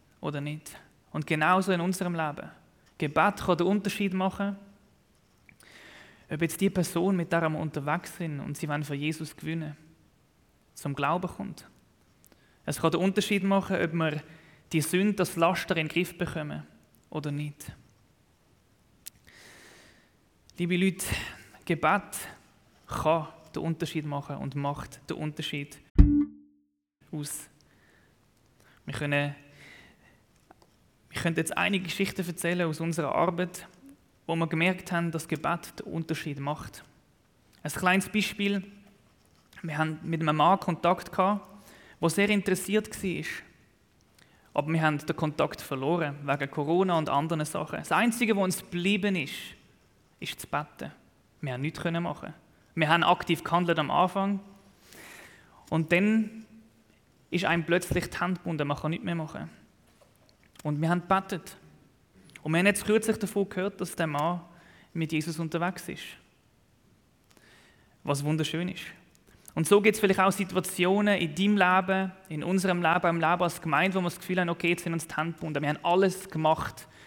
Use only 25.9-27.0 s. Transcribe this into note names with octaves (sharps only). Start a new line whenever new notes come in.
D4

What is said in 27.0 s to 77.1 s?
aus. Wir können, wir können jetzt einige Geschichten erzählen aus unserer Arbeit, wo wir gemerkt haben, dass Gebet den Unterschied macht. Ein kleines Beispiel. Wir haben mit einem Mann Kontakt gehabt, der sehr interessiert war. Aber wir haben den Kontakt verloren, wegen Corona und anderen Sachen. Das Einzige, was uns geblieben ist, ist zu beten. Wir haben nichts machen. Wir haben aktiv gehandelt am Anfang. Und dann ist einem plötzlich die Hand gebunden, man kann nichts mehr machen. Und wir haben gebetet. Und wir haben jetzt kürzlich davon gehört, dass der Mann mit Jesus unterwegs ist was wunderschön ist. Und so gibt es vielleicht auch Situationen in deinem Leben, in unserem Leben, im Leben als Gemeinde, wo wir das Gefühl haben, okay, jetzt sind uns die Hände gebunden. Wir haben alles gemacht,